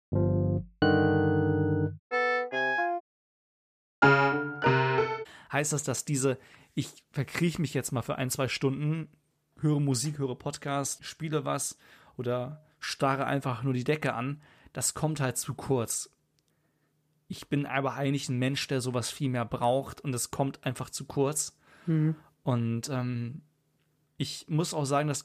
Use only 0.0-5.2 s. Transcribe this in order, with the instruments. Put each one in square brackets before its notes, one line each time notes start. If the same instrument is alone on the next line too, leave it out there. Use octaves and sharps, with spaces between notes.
[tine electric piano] G1 F3
G2 D3 D#3 F#6
[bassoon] B3 [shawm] A4
[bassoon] C3 [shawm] G#5
[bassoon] F4
[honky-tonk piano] C#3 G#4 F6
D3
C3 A#4 F#6
A4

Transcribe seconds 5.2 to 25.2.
heißt das, dass diese, ich verkriech mich jetzt mal für ein, zwei Stunden, höre Musik, höre Podcast, spiele was oder starre einfach nur die Decke an, das kommt halt zu kurz. Ich bin aber eigentlich ein Mensch, der sowas viel mehr braucht und es kommt einfach zu kurz. Mhm. Und ähm, ich muss auch sagen, dass